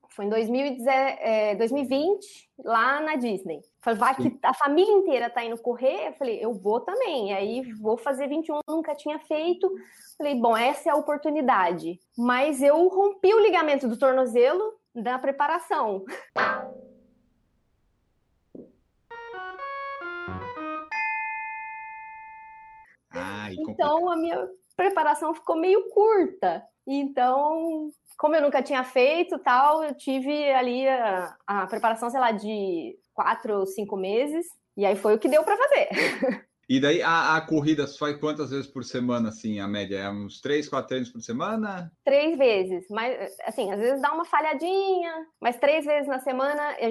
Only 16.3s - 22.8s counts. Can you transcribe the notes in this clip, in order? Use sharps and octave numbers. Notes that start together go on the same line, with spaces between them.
B2 G3 A3 B3 C4
A#4
F#4
C#5
F4
F#2
B4
D#4
A5 A6 C7 D#7